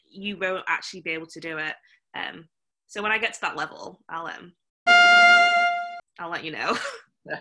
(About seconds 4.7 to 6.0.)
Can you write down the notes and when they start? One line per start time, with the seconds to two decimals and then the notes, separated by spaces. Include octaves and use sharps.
4.88 F5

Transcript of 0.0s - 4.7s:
you won't actually be able to do it. Um so when i get to that level i'll um